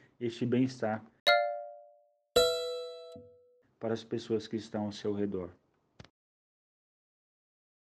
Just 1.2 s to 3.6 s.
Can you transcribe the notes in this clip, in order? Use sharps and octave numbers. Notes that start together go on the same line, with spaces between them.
D5 F5 F6
B4 E5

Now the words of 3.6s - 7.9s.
para as pessoas que estão ao seu redor.